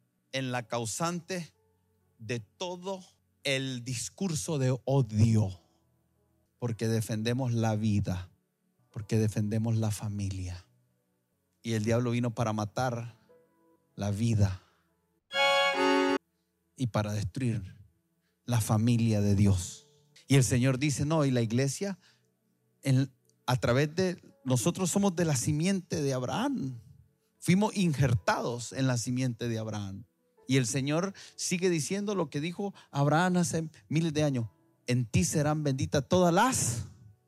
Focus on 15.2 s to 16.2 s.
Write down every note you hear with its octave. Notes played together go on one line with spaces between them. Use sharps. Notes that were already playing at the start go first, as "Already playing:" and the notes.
C#5 F#5 G#5 F6 G#6
C#4 F#4 G#4 A5 A#5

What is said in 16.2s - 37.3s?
y para destruir la familia de Dios. Y el Señor dice, no, y la iglesia, a través de, nosotros somos de la simiente de Abraham. Fuimos injertados en la simiente de Abraham. Y el Señor sigue diciendo lo que dijo Abraham hace miles de años. En ti serán benditas todas las.